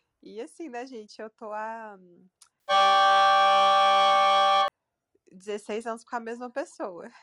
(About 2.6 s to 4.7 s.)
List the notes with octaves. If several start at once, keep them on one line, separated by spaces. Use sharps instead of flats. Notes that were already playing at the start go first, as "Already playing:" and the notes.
D5 G5 C#6